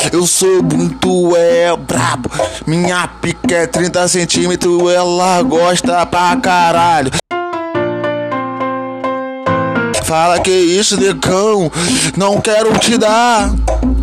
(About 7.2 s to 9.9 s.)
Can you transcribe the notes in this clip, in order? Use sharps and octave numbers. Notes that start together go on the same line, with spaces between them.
F4 F5
E4 E5
A#2 F3 D4 D5
D4 D5
C4 C5
C4 C5
C4 C5
A2 E3 C4 C5
A#3 A#4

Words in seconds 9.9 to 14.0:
Fala que isso, negão, não quero te dar.